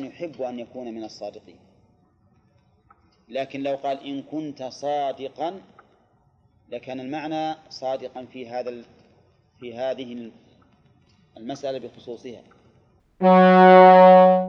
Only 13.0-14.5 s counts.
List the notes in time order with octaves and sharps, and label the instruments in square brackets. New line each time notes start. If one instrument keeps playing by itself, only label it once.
[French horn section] F#3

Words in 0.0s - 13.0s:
يحب أن يكون من الصادقين لكن لو قال إن كنت صادقا لكان المعنى صادقا في هذا. في هذه المسألة بخصوصها